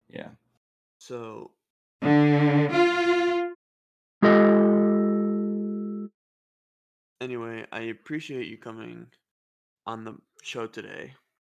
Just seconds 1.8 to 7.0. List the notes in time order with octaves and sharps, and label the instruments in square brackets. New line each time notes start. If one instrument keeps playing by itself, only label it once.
[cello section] D3
F4
[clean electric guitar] G#3 F4 G4 A4 D#5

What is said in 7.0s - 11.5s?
anyway, I appreciate you coming on the show today.